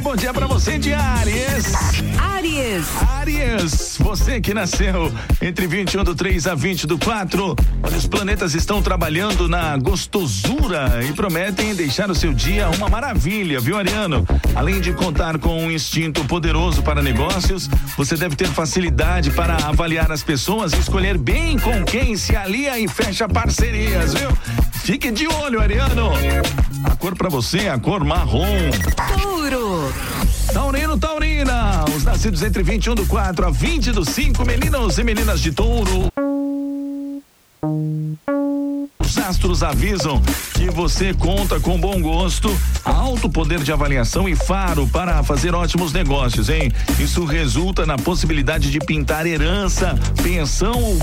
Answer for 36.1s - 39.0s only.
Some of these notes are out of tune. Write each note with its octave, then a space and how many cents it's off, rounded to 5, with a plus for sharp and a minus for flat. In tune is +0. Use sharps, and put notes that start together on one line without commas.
C#4 +20
D#3 -15
C#4 +35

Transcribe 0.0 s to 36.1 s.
bom dia pra você de Aries. Aries. Aries, você que nasceu entre 21 do 3 a 20 do 4, olha, os planetas estão trabalhando na gostosura e prometem deixar o seu dia uma maravilha, viu, Ariano? Além de contar com um instinto poderoso para negócios, você deve ter facilidade para avaliar as pessoas e escolher bem com quem se alia e fecha parcerias, viu? Fique de olho, Ariano. A cor para você é a cor marrom. Touro. Taurino, Taurina, os nascidos entre 21 do 4 a 20 do 5, meninos e meninas de touro,